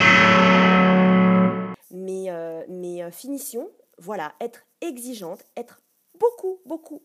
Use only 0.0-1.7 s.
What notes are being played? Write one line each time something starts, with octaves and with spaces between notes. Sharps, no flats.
F#3 A3